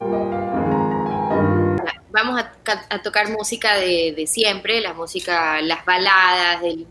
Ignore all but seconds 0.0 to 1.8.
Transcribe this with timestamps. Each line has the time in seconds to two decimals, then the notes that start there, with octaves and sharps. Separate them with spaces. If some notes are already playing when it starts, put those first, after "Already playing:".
Already playing: A#2 G3 A#3 G5
0.13 D#5
0.32 F5
0.52 F2 D#3 G#3 F5
0.71 A#5
0.91 A#5
1.06 G#5
1.11 G5
1.30 G2 D#3 A#3 D#5
1.49 F4